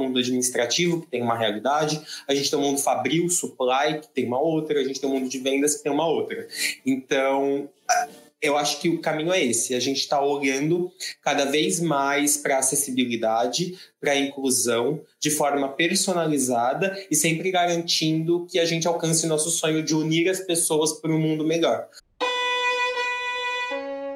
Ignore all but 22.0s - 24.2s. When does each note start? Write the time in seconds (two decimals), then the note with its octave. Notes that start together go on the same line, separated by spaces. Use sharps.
22.20 B4
22.96 B4
23.71 C#4